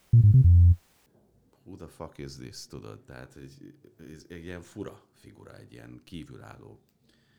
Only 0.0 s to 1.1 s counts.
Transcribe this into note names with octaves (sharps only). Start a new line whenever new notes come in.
A#2
G#2
C3
F2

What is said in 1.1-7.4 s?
who the fuck is this, tudod? Tehát egy, egy, egy ilyen fura figura, egy ilyen kívülálló